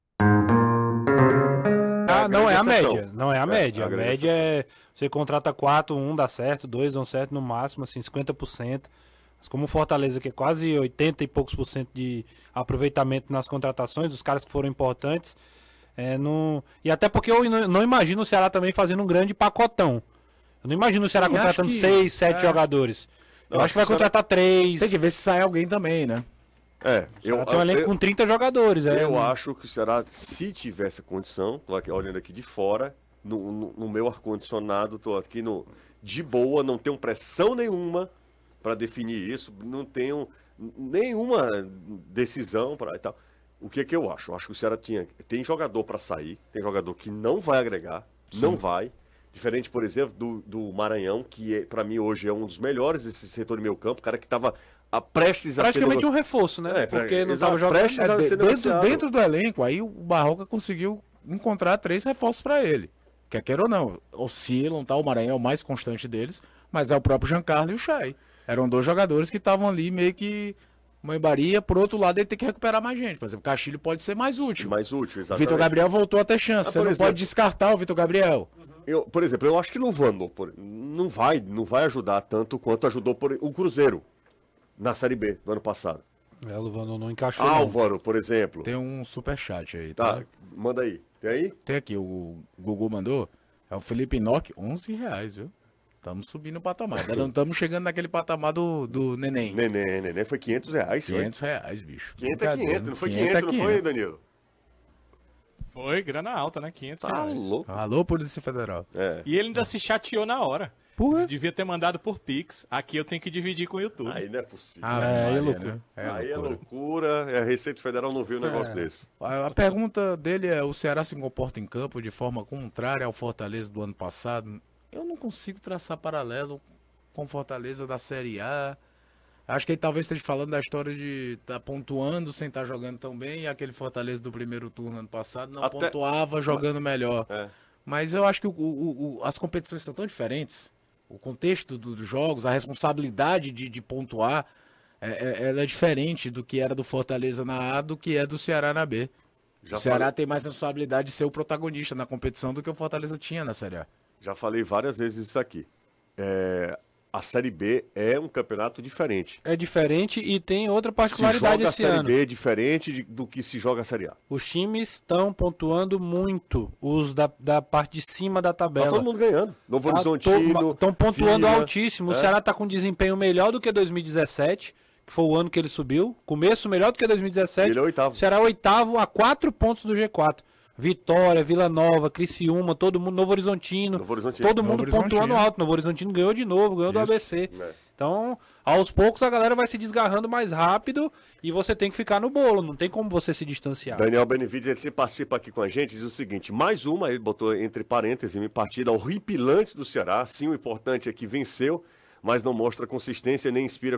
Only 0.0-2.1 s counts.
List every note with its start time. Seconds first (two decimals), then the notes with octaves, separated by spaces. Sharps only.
0.20 G#2
0.49 A#2
1.07 C#3
1.18 C3
1.30 C#3
1.65 G#3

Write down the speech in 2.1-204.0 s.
a, não é a média. Não é a É, média. é a média é. Você contrata quatro, um dá certo, dois dão certo no máximo, assim, 50%. Mas como o Fortaleza, que é quase 80 e poucos por cento de aproveitamento nas contratações, dos caras que foram importantes. É, não... E até porque eu não, imagino o Ceará também fazendo um grande pacotão. Eu não imagino o Ceará Sim, acho contratando que- seis, sete é. jogadores. Eu Não, acho que vai contratar três. Tem que ver se sai alguém também, né? É, Eu, eu, tem um elenco eu- com 30 jogadores. É, Eu não- acho que o Ceará, se tivesse condição, tô aqui olhando aqui de fora, no, no- no meu ar-condicionado, tô aqui no, de boa, não tenho pressão nenhuma para definir isso, não tenho nenhuma decisão para e tal. O que que eu acho? Eu acho que o Ceará tinha, tem jogador para sair, tem jogador que não vai agregar, não vai. Diferente, por exemplo, do, do Maranhão, que é, para mim hoje é um dos melhores desse setor de meio campo, cara que estava a prestes a ser Praticamente um reforço, né? É, Porque não exato, tava jogando. prestes É, ser dentro, dentro do elenco, aí o Barroca conseguiu encontrar três reforços pra ele. Quer queira ou não, oscilam, tá? O Maranhão é o mais constante deles, mas é o próprio Giancarlo e o Chay. Eram dois jogadores que estavam ali meio que mãe-baria. Por outro lado, ele tem que recuperar mais gente. Por exemplo, o Castilho pode ser mais útil. mais útil, O exatamente. Vitor Gabriel voltou a ter chance. Ah, Você não exemplo- pode descartar o Vitor Gabriel. Eu, por exemplo, eu acho que no Vando por- não vai, não vai ajudar tanto quanto ajudou por, o Cruzeiro na Série B do ano passado. É, o Luvano não encaixou. não. Álvaro, por exemplo. Tem um superchat aí, tá? Tá, manda aí. Tem aí? Tem aqui, o Gugu mandou. É o Felipe Nock, 11 reais, viu? Estamos subindo o patamar. Ainda não estamos chegando naquele patamar do, do neném. Neném, neném foi 500 reais. foi? 500 reais, bicho. 500 é Brincadeira. 500, não foi 500 500, é não foi, Danilo? Foi, grana alta, né? 500 Tá reais. louco. Alô, Polícia Federal. É. E ele ainda se chateou na hora. Porra. Você devia ter mandado por Pix. Aqui eu tenho que dividir com o YouTube. Aí não é possível. Ah, É, Maria, é loucura. né? É aí é loucura. loucura. é, A Receita Federal não viu um negócio desse. A, a pergunta dele é: o Ceará se comporta em campo de forma contrária ao Fortaleza do ano passado? Eu não consigo traçar paralelo com o Fortaleza da Série A. Acho que ele talvez esteja falando da história de estar pontuando sem estar jogando tão bem e aquele Fortaleza do primeiro turno ano passado não Até- pontuava jogando melhor. É. Mas eu acho que o- o- o- as competições são tão diferentes. O contexto do- dos jogos, a responsabilidade de, de pontuar, é, é- ela é diferente do que era do Fortaleza na A do que é do Ceará na B. Já o Ceará falei- tem mais responsabilidade de ser o protagonista na competição do que o Fortaleza tinha na Série A. Já falei várias vezes isso aqui. É, a Série B é um campeonato diferente. É diferente e tem outra particularidade joga a esse Série ano. B diferente de- do que se joga a Série A. Os times estão pontuando muito. Os da, da parte de cima da Tá tabela. todo mundo ganhando. Novo Tá Horizontino. Estão pontuando Vila, altíssimo. O é. Ceará tá com desempenho melhor do que 2017, que foi o ano que ele subiu. Começo melhor do que 2017. Ele é oitavo. O Ceará é oitavo a quatro pontos do G4. Vitória, Vila Nova, Criciúma, todo mundo, Novo Horizontino. Novo Horizontino. Todo Novo mundo Horizontino. pontuando alto. Novo Horizontino ganhou de novo, ganhou do Isso. ABC. É. Então, aos poucos a galera vai se desgarrando mais rápido e você tem que ficar no bolo. Não tem como você se distanciar. Daniel Benevides, ele se participa aqui com a gente, diz o seguinte: mais uma, ele botou entre parênteses, uma partida horripilante do Ceará. Sim, o importante é que venceu, mas não mostra consistência nem inspira